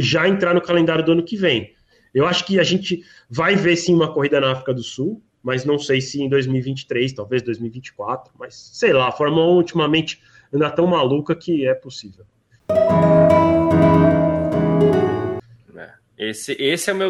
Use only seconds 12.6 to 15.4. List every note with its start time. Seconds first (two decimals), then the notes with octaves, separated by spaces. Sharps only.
12.69 D#5
12.75 E5
12.89 C#3 E3 G#3 B3
13.02 D#5
13.29 E2 E4
13.70 C#3 E3 G#3 B3 D#4
13.82 E4
13.94 D#4
14.11 E2
14.52 C#3 E3 G#3 B3
14.81 G#4
14.92 A2 F#4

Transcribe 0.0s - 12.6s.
já entrar no calendário do ano que vem. Eu acho que a gente vai ver sim uma corrida na África do Sul, mas não sei se em 2023, talvez 2024, mas sei lá, a Fórmula 1 ultimamente anda tão maluca que é possível.